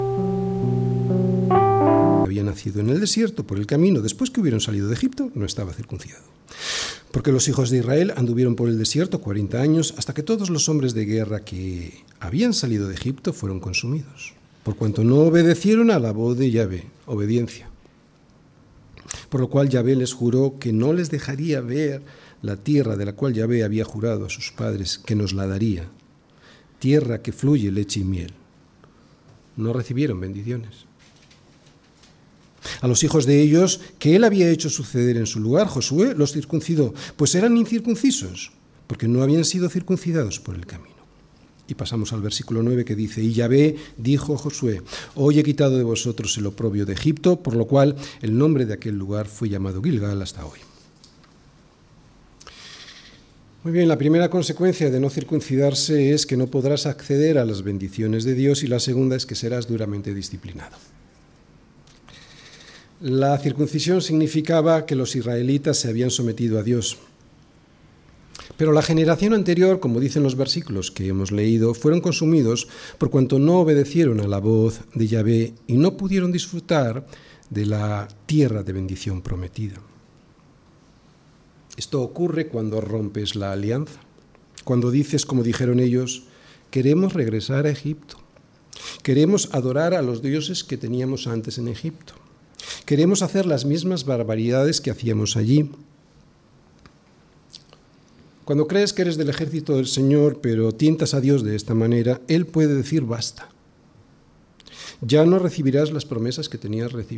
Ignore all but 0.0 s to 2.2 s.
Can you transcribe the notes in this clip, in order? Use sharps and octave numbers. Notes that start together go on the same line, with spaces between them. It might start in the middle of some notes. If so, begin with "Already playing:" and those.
Already playing: B2 G4
F#3
B2
F#3
F#4
A2 G4
D4
E4
E3 G3